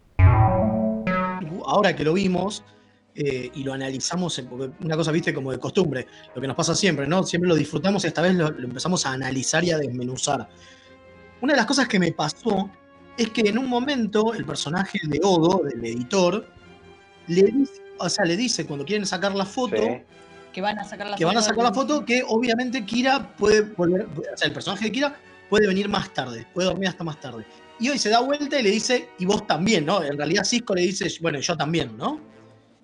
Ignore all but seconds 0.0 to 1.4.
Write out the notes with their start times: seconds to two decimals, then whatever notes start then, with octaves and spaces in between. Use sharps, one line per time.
0.19 F#2
0.27 B2
0.33 A2
0.48 F#3
0.62 A3
1.07 F#3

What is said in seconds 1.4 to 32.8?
ahora que lo vimos eh, y lo analizamos, eh, porque una cosa, viste, como de costumbre, lo que nos pasa siempre, ¿no? Siempre lo disfrutamos y esta vez lo, lo empezamos a analizar y a desmenuzar. Una de las cosas que me pasó es que en un momento el personaje de Odo, del editor, le dice, o sea, le dice cuando quieren sacar la foto. Sí. Que van a sacar la que van a foto sacar la foto, que obviamente Kira puede volver, o sea, el personaje de Kira puede venir más tarde, puede dormir hasta más tarde. Y hoy se da vuelta y le dice, y vos también, ¿no? En realidad Cisco le dice, bueno, yo también, ¿no?